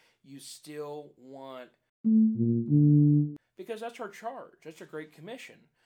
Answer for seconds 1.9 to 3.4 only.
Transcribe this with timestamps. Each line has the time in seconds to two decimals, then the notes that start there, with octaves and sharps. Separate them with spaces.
2.05 A3
2.36 A#2
2.69 D3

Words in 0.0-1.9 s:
you still want,